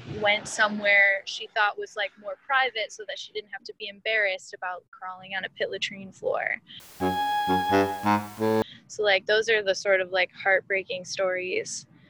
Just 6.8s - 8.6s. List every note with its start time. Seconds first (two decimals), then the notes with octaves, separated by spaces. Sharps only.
7.01 F#2 G#5
7.48 F#2
7.71 G2
8.05 G#2
8.40 A2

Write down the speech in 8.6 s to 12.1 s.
So like those are the sort of like heartbreaking stories